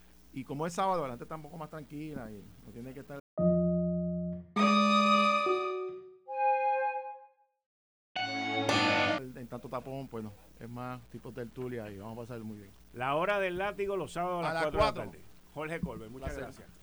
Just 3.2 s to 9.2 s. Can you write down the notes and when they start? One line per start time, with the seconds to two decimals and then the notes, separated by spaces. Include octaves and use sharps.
3.38 E2 F3 D#5
4.56 G#3 D5 D#6
5.46 F#4
6.28 C5 G#5
8.16 A2 C#4 F#5
8.69 G2 B3 D4 D#4 D#5 F5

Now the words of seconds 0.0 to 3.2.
y como es sábado, adelante está un poco más tranquila y no tiene que estar